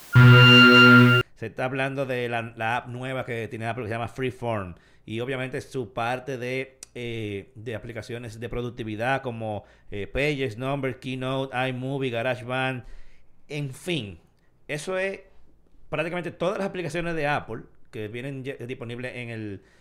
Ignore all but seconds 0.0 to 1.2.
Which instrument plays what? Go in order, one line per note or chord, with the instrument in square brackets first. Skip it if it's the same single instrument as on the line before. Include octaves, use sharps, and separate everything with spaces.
[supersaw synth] B2 [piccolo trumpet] F6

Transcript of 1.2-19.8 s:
Se está hablando de la, la app nueva que tiene Apple que se llama Freeform y obviamente su parte de, eh, de aplicaciones de productividad como eh, Pages, Numbers, Keynote, iMovie, GarageBand, en fin. Eso es prácticamente todas las aplicaciones de Apple que vienen disponibles en, el,